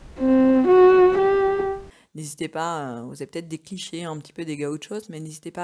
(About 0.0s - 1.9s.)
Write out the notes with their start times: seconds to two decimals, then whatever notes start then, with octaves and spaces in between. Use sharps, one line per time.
0.20 C4
0.68 F#4
1.18 G4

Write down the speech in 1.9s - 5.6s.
N'hésitez pas, vous avez peut-être des clichés un petit peu des gauchos, mais n'hésitez pas